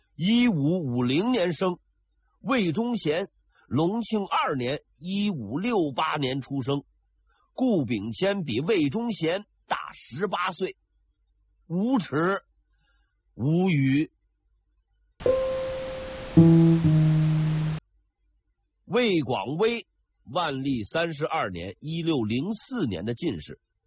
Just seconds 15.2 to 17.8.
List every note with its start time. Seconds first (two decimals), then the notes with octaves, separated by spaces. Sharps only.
15.26 C5
16.37 E3
16.84 D#3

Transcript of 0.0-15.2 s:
一五五零年生，魏忠贤隆庆二年一五六八年出生。顾秉谦比魏忠贤大十八岁，无耻无语。